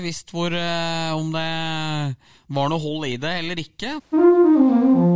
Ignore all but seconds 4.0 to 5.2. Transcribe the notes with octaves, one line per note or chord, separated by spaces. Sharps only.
D#4
F4
F4
D#4
C4
A#3
C4
F3